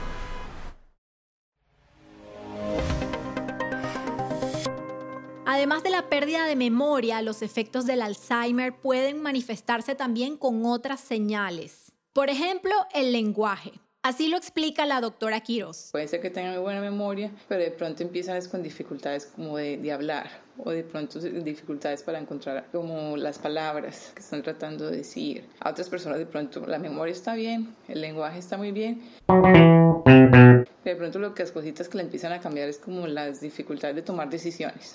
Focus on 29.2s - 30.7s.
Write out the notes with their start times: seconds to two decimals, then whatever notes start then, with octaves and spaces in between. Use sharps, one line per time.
29.29 F#3
29.44 F#3
29.54 E3
30.06 C3
30.33 B2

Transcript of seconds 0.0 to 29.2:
Además de la pérdida de memoria, los efectos del Alzheimer pueden manifestarse también con otras señales. Por ejemplo, el lenguaje. Así lo explica la doctora Quiroz. Puede ser que tenga muy buena memoria, pero de pronto empiezan con dificultades como de, hablar o de pronto dificultades para encontrar como las palabras que están tratando de decir. A otras personas de pronto la memoria está bien, el lenguaje está muy bien,